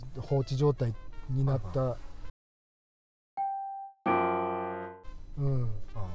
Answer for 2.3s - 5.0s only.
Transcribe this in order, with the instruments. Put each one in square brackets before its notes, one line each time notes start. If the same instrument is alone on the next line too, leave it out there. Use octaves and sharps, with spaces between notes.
[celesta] G5
[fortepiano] F#2 F3 [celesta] G5 D6 D7